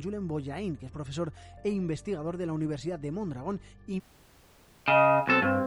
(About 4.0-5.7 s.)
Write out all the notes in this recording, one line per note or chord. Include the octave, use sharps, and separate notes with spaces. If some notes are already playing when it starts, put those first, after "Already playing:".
C#3 D#5
B1 C4 A4
G2 C4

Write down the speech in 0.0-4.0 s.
Julen Boyain, que es profesor e investigador de la Universidad de Mondragón y